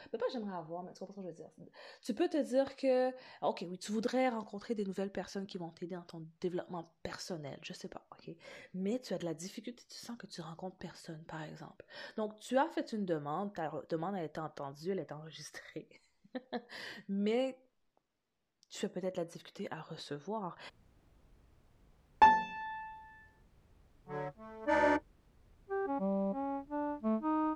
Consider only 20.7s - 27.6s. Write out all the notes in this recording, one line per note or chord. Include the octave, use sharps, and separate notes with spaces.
A5
D3 F#3
A3
D2 D4 D#4 D5
G4
C#4
G3
C#4
D4
A3
D#4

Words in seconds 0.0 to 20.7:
Mais pas j'aimerais avoir, mais tu comprends ce que je veux dire. Tu peux te dire que, ok, oui, tu voudrais rencontrer des nouvelles personnes qui vont t'aider dans ton développement personnel, je sais pas, ok? Mais tu as de la difficulté, tu sens que tu rencontres personne, par exemple. Donc, tu as fait une demande, ta demande a été entendue, elle est enregistrée. mais tu as peut-être la difficulté à recevoir.